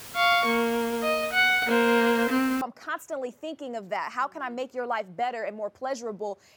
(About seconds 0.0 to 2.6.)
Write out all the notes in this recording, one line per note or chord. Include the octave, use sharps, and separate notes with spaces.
F5 C#6
A#3
D#5
F#5
A#3 C5
C4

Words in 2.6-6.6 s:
I'm constantly thinking of that. How can I make your life better and more pleasurable?